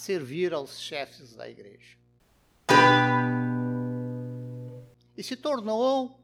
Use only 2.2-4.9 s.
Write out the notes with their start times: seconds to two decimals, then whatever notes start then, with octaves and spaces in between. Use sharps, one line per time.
2.69 B2 B3 D4 G4 B4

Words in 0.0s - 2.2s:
servir aos chefes da igreja.